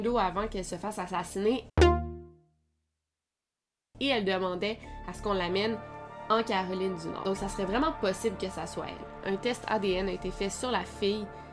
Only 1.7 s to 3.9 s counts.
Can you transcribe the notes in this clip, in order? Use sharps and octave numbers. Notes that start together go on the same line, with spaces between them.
D#2 F4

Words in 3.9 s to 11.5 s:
et elle demandait à ce qu'on l'amène en Caroline du Nord. Donc ça serait vraiment possible que ça soit elle. Un test ADN a été fait sur la fille